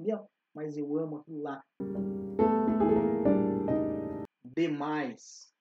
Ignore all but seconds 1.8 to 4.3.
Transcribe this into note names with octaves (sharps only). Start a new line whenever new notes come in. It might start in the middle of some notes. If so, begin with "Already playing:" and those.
Already playing: C#3 G3 A#3
G3
A3 B3 A4
A3 A4
E3 G#4
A4
A#3 A#4
G3 D4 D5
C#3 D#4 D#5